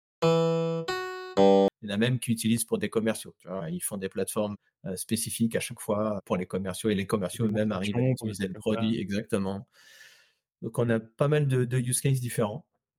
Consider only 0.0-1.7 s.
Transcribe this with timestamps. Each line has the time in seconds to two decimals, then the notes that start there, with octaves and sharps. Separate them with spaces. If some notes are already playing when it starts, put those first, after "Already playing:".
0.23 E3
0.88 F#4
1.37 G2